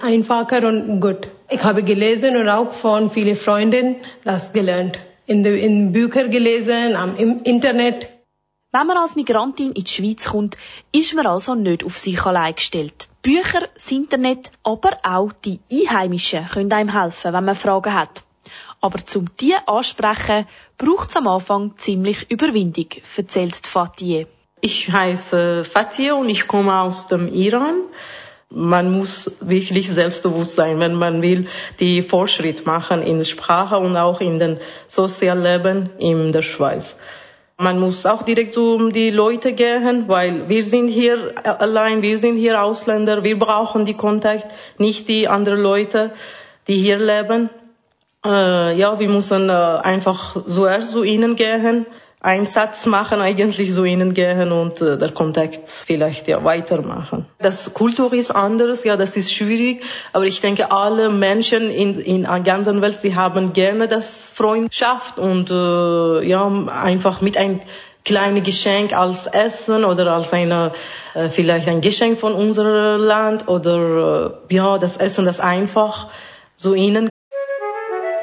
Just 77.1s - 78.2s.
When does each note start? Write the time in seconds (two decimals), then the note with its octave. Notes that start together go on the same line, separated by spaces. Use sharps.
77.32 C#5
77.48 C#5
77.60 G#4
77.74 A4
77.90 F#4
78.02 E5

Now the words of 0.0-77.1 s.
einfacher und gut. Ich habe gelesen und auch von vielen Freunden das gelernt. In, in Bücher gelesen, am Internet. Wenn man als Migrantin in die Schweiz kommt, ist man also nicht auf sich allein gestellt. Bücher, das Internet, aber auch die Einheimischen können einem helfen, wenn man Fragen hat. Aber zum die ansprechen, braucht es am Anfang ziemlich Überwindung, erzählt Fatih. Ich heiße Fatih und ich komme aus dem Iran. Man muss wirklich selbstbewusst sein, wenn man will, die Fortschritt machen in der Sprache und auch in den Sozialleben in der Schweiz. Man muss auch direkt um die Leute gehen, weil wir sind hier allein, wir sind hier Ausländer, wir brauchen die Kontakt, nicht die anderen Leute, die hier leben. Äh, ja, wir müssen äh, einfach zuerst zu ihnen gehen, einen Satz machen, eigentlich zu ihnen gehen und äh, der Kontakt vielleicht ja weitermachen. Das Kultur ist anders, ja, das ist schwierig, aber ich denke, alle Menschen in, in der ganzen Welt, sie haben gerne das Freundschaft und äh, ja, einfach mit ein kleines Geschenk als Essen oder als eine äh, vielleicht ein Geschenk von unserem Land oder äh, ja, das Essen, das einfach zu ihnen